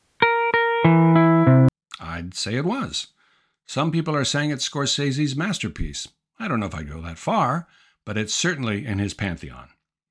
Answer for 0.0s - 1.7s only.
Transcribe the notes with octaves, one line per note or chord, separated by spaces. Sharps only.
A#4
A#4
E3
E4
C3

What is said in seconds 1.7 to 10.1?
I'd say it was. Some people are saying it's Scorsese's masterpiece. I don't know if I'd go that far, but it's certainly in his pantheon.